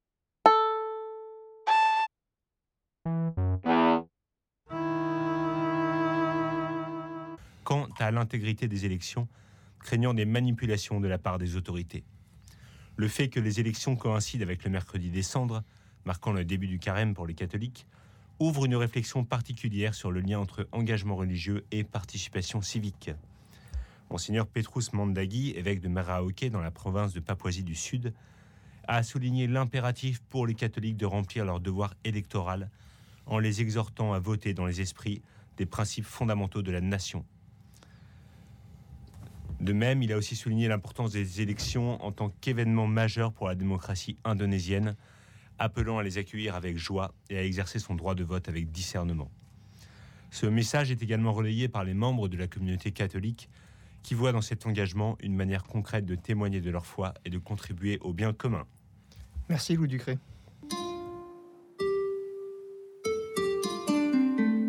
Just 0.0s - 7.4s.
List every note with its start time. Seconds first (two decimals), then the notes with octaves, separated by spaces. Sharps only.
0.46 A4
1.67 A5
3.05 E3
3.37 F#2
3.66 E2 B3
4.71 D#3 E4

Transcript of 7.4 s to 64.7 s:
quant à l'intégrité des élections, craignant des manipulations de la part des autorités. Le fait que les élections coïncident avec le mercredi des cendres, marquant le début du carême pour les catholiques, ouvre une réflexion particulière sur le lien entre engagement religieux et participation civique. Monseigneur Petrus Mandagi, évêque de Maraoke dans la province de Papouasie du Sud, a souligné l'impératif pour les catholiques de remplir leur devoir électoral en les exhortant à voter dans les esprits des principes fondamentaux de la nation. De même, il a aussi souligné l'importance des élections en tant qu'événement majeur pour la démocratie indonésienne, appelant à les accueillir avec joie et à exercer son droit de vote avec discernement. Ce message est également relayé par les membres de la communauté catholique qui voient dans cet engagement une manière concrète de témoigner de leur foi et de contribuer au bien commun. Merci Louis Ducré.